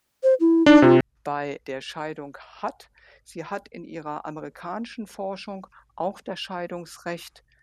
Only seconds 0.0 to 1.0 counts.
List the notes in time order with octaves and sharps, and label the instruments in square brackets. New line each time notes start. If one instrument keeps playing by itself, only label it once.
[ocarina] C5
E4
[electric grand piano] D4 [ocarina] D#4
[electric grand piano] C3 [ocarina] F4